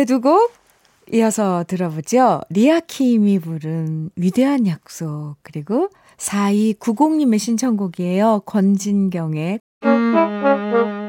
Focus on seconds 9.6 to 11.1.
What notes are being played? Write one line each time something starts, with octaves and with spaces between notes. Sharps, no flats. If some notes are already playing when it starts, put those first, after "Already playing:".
A#3 C#4
G#3 E4
C#4
A#3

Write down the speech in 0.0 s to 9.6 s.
두곡 이어서 들어보죠. 리아킴이 부른 위대한 약속, 그리고 4290님의 신청곡이에요. 권진경의